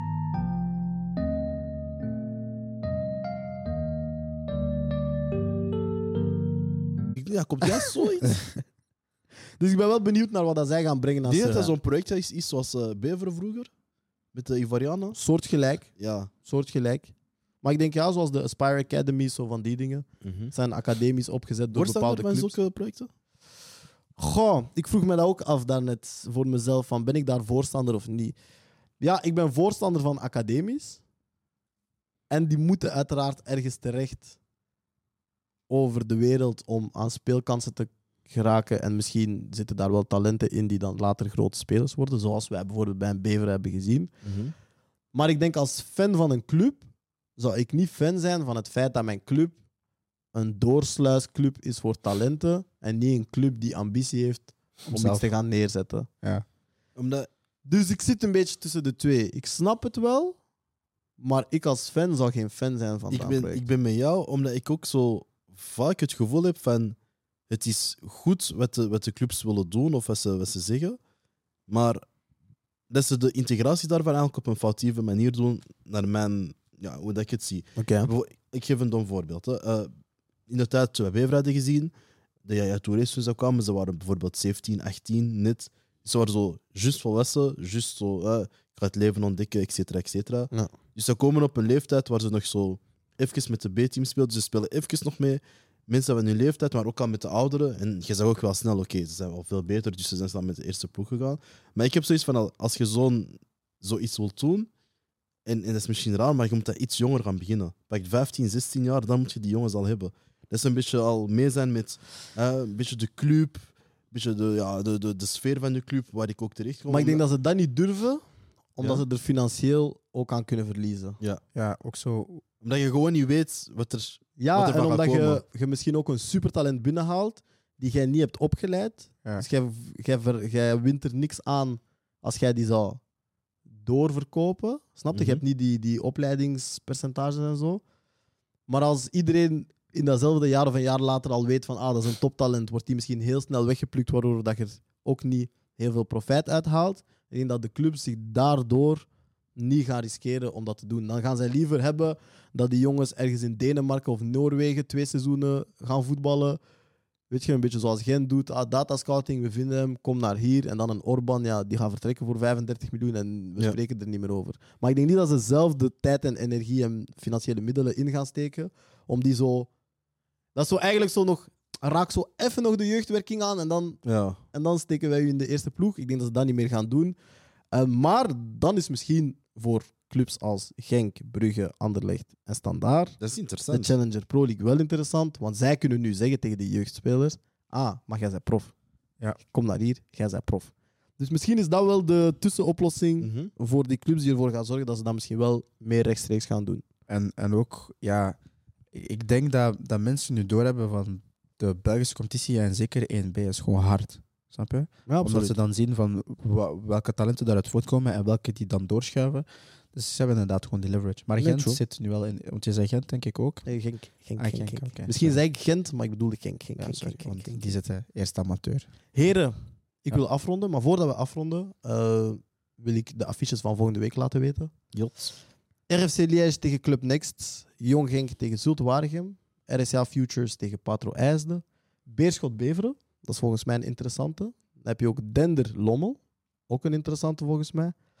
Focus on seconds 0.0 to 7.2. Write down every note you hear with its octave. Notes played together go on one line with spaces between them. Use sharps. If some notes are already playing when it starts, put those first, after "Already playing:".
Already playing: G2 D#3 A#3 A5 A#5
C2 C3 F3 G5
D#2 D3 A3 C4 D#5
A#2 A3 C4
F2 C3 G3 D#5
F5
D#2 D#3 A#3 D#5
D2 D3 G3 A#3 D5
D5
G2 F3 A#3 G4
A4
G2 D3 F3 A#3 A#4
A2 G3 A#3